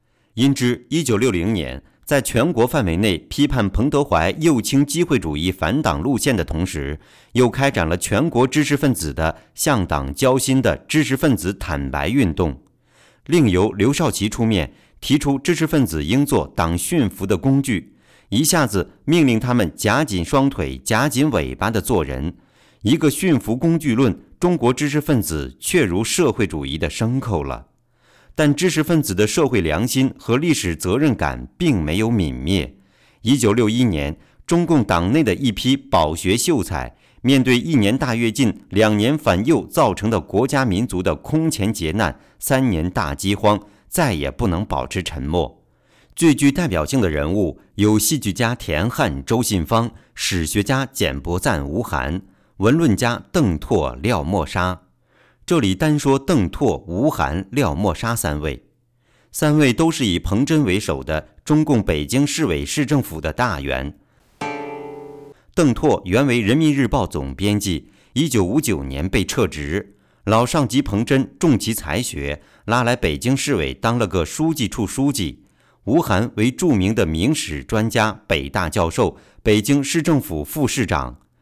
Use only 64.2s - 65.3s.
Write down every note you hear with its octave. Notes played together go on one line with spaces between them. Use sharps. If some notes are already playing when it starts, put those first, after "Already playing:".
C#3 F3 D4 G4 A4 D5